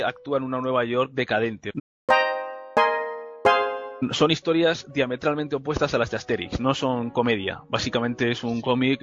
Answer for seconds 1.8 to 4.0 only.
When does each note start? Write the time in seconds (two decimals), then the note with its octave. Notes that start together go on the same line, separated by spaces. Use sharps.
2.09 C5 D#5 G5 A#5
2.77 A#4 D#5 G#5 C6
3.45 G#4 C5 F5 G#5 C6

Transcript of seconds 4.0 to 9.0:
Son historias diametralmente opuestas a las de Asterix, no son comedia. Básicamente es un cómic,